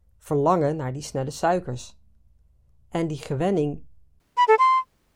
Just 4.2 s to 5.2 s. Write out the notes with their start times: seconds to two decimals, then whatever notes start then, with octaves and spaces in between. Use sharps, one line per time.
4.37 B5
4.48 A4
4.59 C6